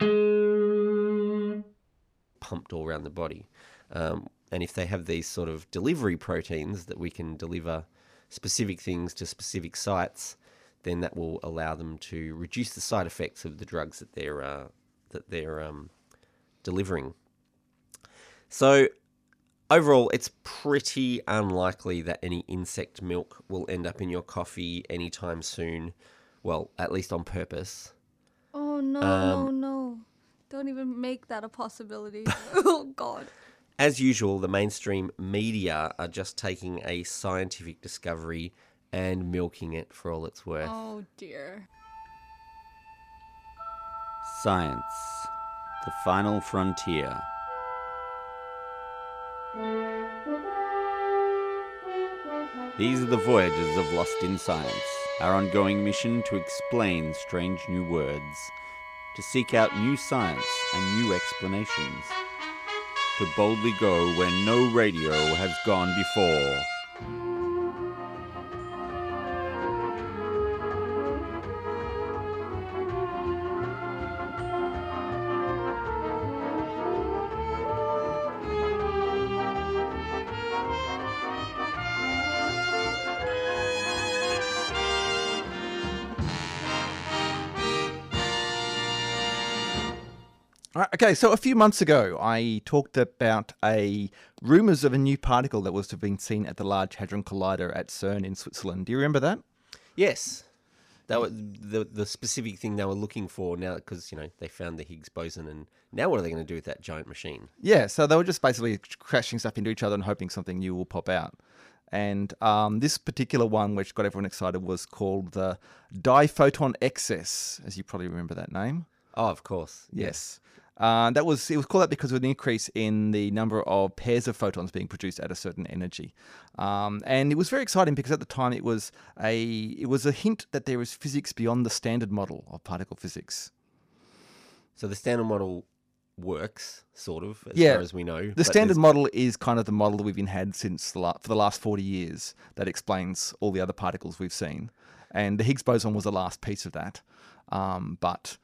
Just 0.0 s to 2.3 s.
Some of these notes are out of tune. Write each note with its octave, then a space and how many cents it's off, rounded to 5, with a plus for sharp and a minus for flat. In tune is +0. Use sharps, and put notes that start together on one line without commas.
G#3 +10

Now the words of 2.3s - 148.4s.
pumped all around the body. Um, and if they have these sort of delivery proteins that we can deliver specific things to specific sites, then that will allow them to reduce the side effects of the drugs that they're uh, that they're um, delivering. So overall, it's pretty unlikely that any insect milk will end up in your coffee anytime soon. Well, at least on purpose. Oh no, Um, no, no! Don't even make that a possibility. oh God. As usual, the mainstream media are just taking a scientific discovery and milking it for all it's worth. Oh dear. Science, the final frontier. These are the voyages of Lost in Science, our ongoing mission to explain strange new words, to seek out new science and new explanations, to boldly go where no radio has gone before. Right, okay, so a few months ago, I talked about a rumors of a new particle that was to have been seen at the Large Hadron Collider at CERN in Switzerland. Do you remember that? Yes. That was the the specific thing they were looking for now because you know they found the Higgs boson and now what are they going to do with that giant machine? Yeah, so they were just basically crashing stuff into each other and hoping something new will pop out. And um, this particular one, which got everyone excited, was called the diphoton excess, as you probably remember that name. Oh, of course. Yes. Uh, that was it was called that because of an increase in the number of pairs of photons being produced at a certain energy, um, and it was very exciting because at the time it was a it was a hint that there is physics beyond the standard model of particle physics. So the standard model works, sort of, as Yeah, far as we know. The standard model is kind of the model that we've been had since the la- for the last forty years that explains all the other particles we've seen, and the Higgs boson was the last piece of that. Um, but